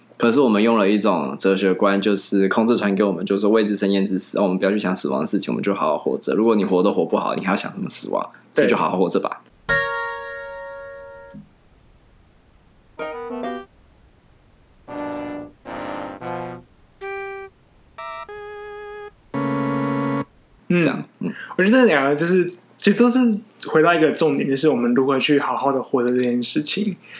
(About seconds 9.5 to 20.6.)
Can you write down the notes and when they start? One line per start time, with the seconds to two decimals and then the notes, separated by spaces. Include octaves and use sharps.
9.69 A#4 C#5
12.99 D#4 A#4 G5
13.13 B3
13.30 A3 B3
13.43 F#4 G4 F5
14.89 A#1 G2 B2 D4
15.66 D2 G2 A#2 C4 D4 D#4
16.21 B2 F3
17.01 G4
17.98 E5 A#5 D6
18.29 G#4
19.34 C#3 A3 A#3 C#4 B4